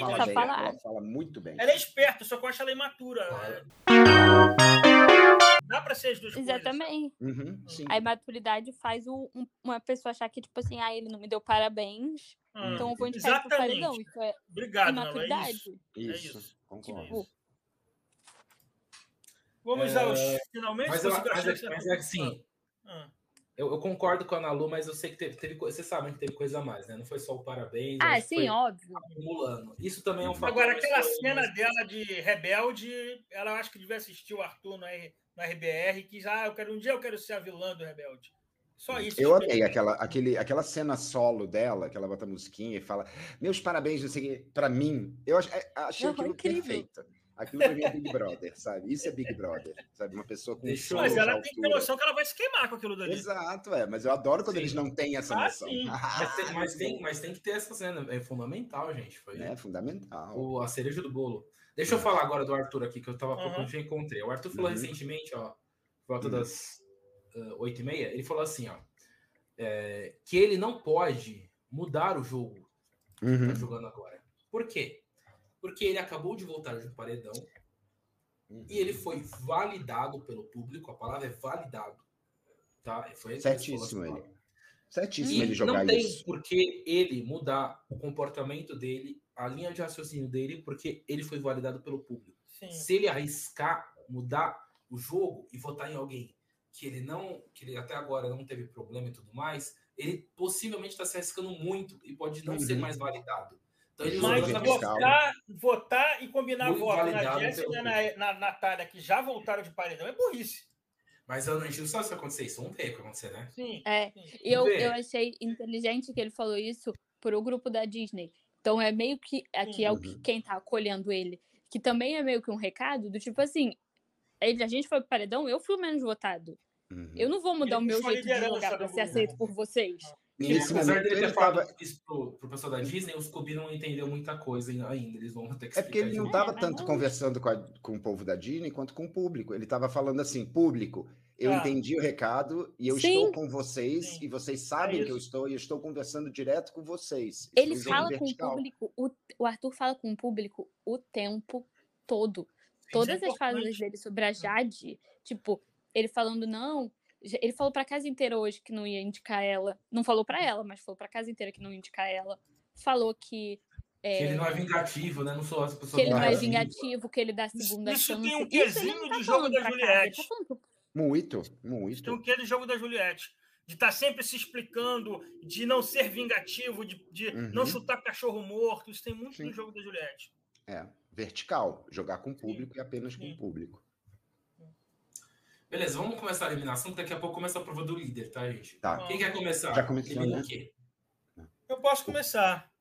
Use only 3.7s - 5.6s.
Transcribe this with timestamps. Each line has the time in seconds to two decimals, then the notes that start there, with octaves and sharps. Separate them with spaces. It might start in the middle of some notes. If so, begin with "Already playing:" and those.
3.87 A#3 F#4
4.05 G2 D#4 F#4 G6
4.58 C3 D#5 A#5 G#6
4.83 C4 D#4 C5 D5
5.08 F4 F#4 G#4 D5
5.40 D5 F5 F#5 C6 D6 F6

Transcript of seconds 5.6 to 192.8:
Dá para ser as duas Exatamente. coisas. Uhum, a imaturidade faz o, um, uma pessoa achar que, tipo assim, ah, ele não me deu parabéns, hum, então eu vou indicar pro paredão. Isso é Obrigado, imaturidade. é isso. Isso, é isso. concordo. Tipo, Vamos é... aos finalmente. Mas, eu, mas, é, mas é assim, ah. Eu, eu, concordo com a Ana Lu, mas eu sei que teve, teve Vocês sabem que teve coisa a mais, né? Não foi só o parabéns. Ah, sim, óbvio. Acumulando. Isso também é um fator. Agora, aquela cena mas... dela de rebelde, ela acho que devia assistir o Arthur no, R, no RBR, que já ah, eu quero um dia eu quero ser a vilã do Rebelde. Só isso. Eu amei aquela, aquele, aquela cena solo dela, que ela bota a musiquinha e fala: Meus parabéns, não sei o que, pra mim. Eu achei, achei aquilo incrível. perfeito. Aquilo pra mim é Big Brother, sabe? Isso é Big Brother, sabe? Uma pessoa com. Deixa mas ela tem ter noção que ela vai se queimar com aquilo dali. Exato, é. Mas eu adoro quando sim. eles não têm essa ah, noção. Sim. mas, tem, mas, tem, mas tem que ter essa cena. É fundamental, gente. Foi é fundamental. O, a cereja do bolo. Deixa é. eu falar agora do Arthur aqui, que eu tava uhum. já encontrei. O Arthur falou uhum. recentemente, ó, por volta uhum. das oito uh, e meia, ele falou assim, ó, é, que ele não pode mudar o jogo que tá uhum. jogando agora. Por quê? Porque ele acabou de voltar de um paredão Uhum. E ele foi validado pelo público, a palavra é validado. Tá? Foi Certíssimo ele. Certíssimo e ele jogar não tem isso. por que ele mudar o comportamento dele, a linha de raciocínio dele, porque ele foi validado pelo público. Sim. Se ele arriscar mudar o jogo e votar em alguém que ele não, que ele até agora não teve problema e tudo mais, ele possivelmente está se arriscando muito e pode não uhum. ser mais validado. Então, ele Mas votar, votar e combinar Muito voto na Jéssica e na, na Natália, que já voltaram de paredão, é burrice. Mas a gente não sabe se vai acontecer isso. Vamos ver o que vai acontecer, né? Sim. É, eu, eu achei inteligente que ele falou isso pro grupo da Disney. Então é meio que aqui é o que, uhum. quem tá acolhendo ele. que também é meio que um recado do tipo assim, ele, a gente foi pro paredão, eu fui o menos votado. Uhum. Eu não vou mudar Ele o meu jeito de jogar da pra ser aceito por vocês. Nesse apesar momento, dele ter ele falado tava- isso pro, pro pessoal da Disney, o Scooby não entendeu muita coisa ainda. Eles vão ter que É porque ele não estava tanto conversando com, a- com o povo da Disney quanto com o público. Ele estava falando assim: público, eu Ah. entendi o recado e eu Sim. estou com vocês Sim. e vocês sabem É que eu estou e eu estou conversando direto com vocês. Ele fala com o público, o, o Arthur fala com o público o tempo todo. É Todas as falas dele sobre a Jade, tipo, ele falando, não. Ele falou pra casa inteira hoje que não ia indicar ela. Não falou pra ela, mas falou pra casa inteira que não ia indicar ela. Falou que. é, Que ele não é vingativo, né? Não sou as pessoas que ele não é vingativo. vingativo, que ele dá segunda isso chance. tem um Isso ele quesinho não tá de jogo da Juliette. tá pro Muito, Tem muito. o que do jogo da Juliette. De estar sempre se explicando, de não ser vingativo, de, de Uhum. não chutar cachorro morto. Isso tem muito Sim. no jogo da Juliette. É, vertical. Jogar com o público e apenas com Sim. o público. Beleza, vamos começar a eliminação, que daqui a pouco começa a prova do líder, tá, gente? Tá, Quem quer começar? Já começou, Elimina né? Eu posso começar.